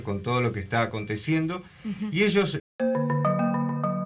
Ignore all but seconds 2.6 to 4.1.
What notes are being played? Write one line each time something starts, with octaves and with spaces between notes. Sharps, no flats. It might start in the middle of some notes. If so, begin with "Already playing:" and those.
A#3 C5
D3
D3
F#3
A#3
D3
D3
F#3